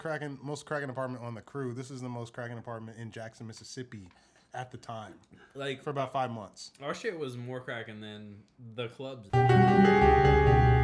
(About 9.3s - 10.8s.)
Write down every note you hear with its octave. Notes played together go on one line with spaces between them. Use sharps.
B2 G4
F#4
G3
G4
G3
G#4
C#2 G4
C#2 G#4
B2 G4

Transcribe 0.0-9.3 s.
cracking most cracking apartment on the crew. This is the most cracking apartment in Jackson, Mississippi, at the time like for about five months. Our shit was more cracking than the clubs